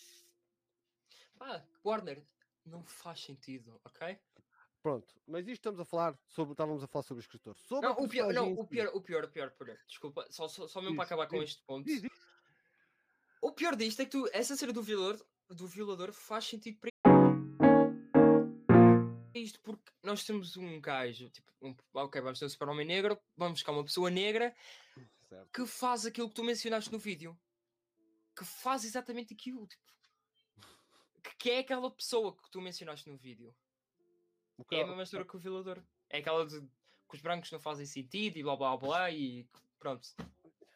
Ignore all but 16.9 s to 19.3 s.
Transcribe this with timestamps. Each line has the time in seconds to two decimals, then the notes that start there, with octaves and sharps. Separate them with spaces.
17.05 C#3 F#3 B3 D#4 G#4
17.60 D#3 A#3 C#4
18.14 D#3 A#3 C#4
18.69 A#2 F3 A#3 F4